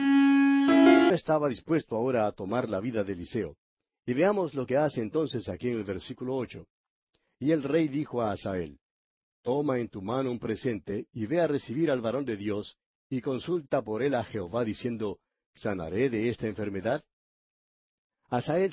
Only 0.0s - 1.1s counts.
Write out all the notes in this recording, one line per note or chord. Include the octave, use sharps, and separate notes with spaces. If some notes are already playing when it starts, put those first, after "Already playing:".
Already playing: C#4
C#4 E4
F4